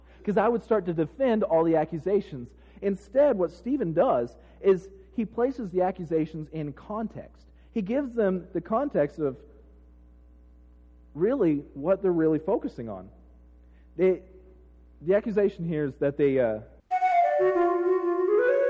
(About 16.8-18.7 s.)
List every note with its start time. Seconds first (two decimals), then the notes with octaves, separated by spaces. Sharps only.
16.91 F#5
17.01 F#5
17.12 F5
17.23 D5
17.39 F#4
17.55 F4
17.86 F#4
18.02 F4
18.17 F#4
18.28 G#4
18.38 B4
18.49 C#5